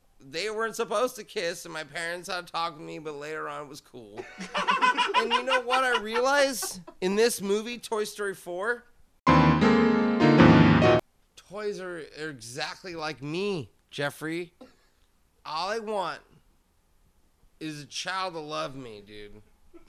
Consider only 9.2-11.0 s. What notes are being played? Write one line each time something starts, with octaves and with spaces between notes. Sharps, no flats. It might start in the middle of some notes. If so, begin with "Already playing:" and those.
D#2 E3 C4 D4 B5 C6
G#3 A#3 C4 A4
D3 A#3 D#4 F4
D#2 G#2 E3 F3 C4 C#4
A#2 F#4 D#5